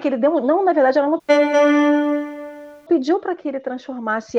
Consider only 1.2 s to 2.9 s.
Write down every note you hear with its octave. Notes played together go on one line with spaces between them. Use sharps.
D4
D4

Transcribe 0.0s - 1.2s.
que ele deu, não, na verdade, ela não